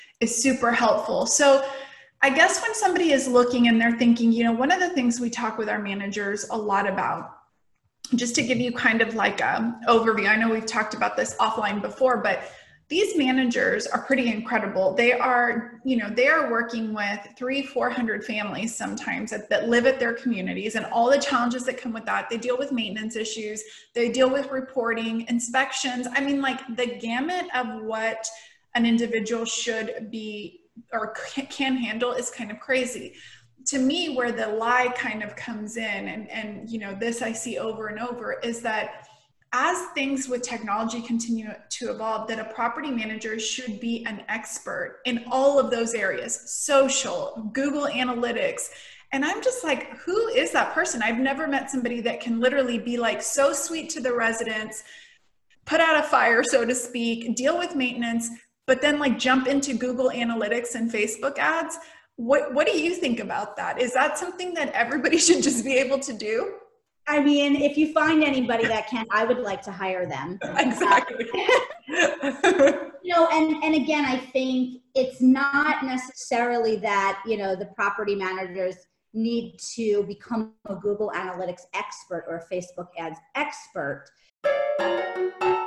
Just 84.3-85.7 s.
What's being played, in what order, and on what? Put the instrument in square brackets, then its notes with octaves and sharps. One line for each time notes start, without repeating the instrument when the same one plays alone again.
[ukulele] A4 C#5 D5 F5
F4 C#5 D5 A#5
A#4 F#5
F#4
F#4 A4 A5 A#5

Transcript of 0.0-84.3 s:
is super helpful. So, I guess when somebody is looking and they're thinking, you know, one of the things we talk with our managers a lot about, just to give you kind of like a overview, I know we've talked about this offline before, but these managers are pretty incredible. They are, you know, they are working with three, 400 families sometimes that, that live at their communities and all the challenges that come with that. They deal with maintenance issues, they deal with reporting, inspections. I mean, like the gamut of what an individual should be or can handle is kind of crazy to me where the lie kind of comes in and and you know this i see over and over is that as things with technology continue to evolve that a property manager should be an expert in all of those areas social google analytics and i'm just like who is that person i've never met somebody that can literally be like so sweet to the residents put out a fire so to speak deal with maintenance but then like jump into Google Analytics and Facebook ads. What what do you think about that? Is that something that everybody should just be able to do? I mean, if you find anybody that can, I would like to hire them. Exactly. you know, and and again, I think it's not necessarily that you know the property managers need to become a Google Analytics expert or a Facebook ads expert,